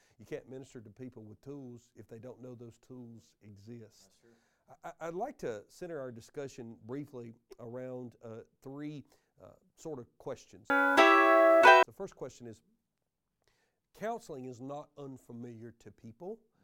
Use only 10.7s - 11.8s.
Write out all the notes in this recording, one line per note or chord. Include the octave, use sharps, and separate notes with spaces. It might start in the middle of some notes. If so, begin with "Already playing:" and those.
Already playing: C#4 B4
E4 G4 C#5 E5
F#4 B4 E5 G5